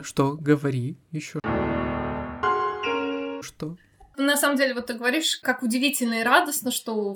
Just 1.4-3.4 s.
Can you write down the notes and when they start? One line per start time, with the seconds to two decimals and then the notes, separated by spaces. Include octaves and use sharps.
1.44 E1 D2 A2
2.43 F#4 G#4 F#5 C6 F6 F#6
2.83 C#4 A#4 D7 E7 F7